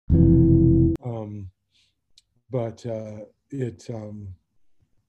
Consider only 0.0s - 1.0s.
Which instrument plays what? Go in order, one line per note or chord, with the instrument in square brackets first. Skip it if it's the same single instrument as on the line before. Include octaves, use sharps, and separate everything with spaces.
[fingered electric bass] E1 F2 C3 E3